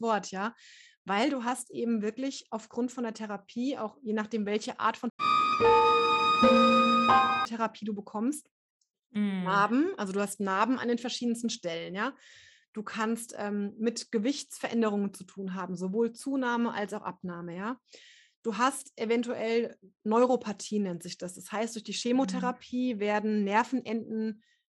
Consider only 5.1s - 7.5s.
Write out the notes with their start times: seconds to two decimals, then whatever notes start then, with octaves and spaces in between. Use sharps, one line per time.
5.21 D6 D#6
5.60 A#4 A5 D#6
6.42 A#3 C5
7.09 G5 C6 G6